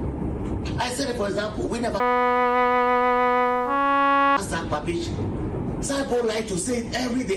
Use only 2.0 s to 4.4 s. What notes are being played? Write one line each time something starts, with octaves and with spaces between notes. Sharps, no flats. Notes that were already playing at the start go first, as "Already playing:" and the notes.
Already playing: B3
C#4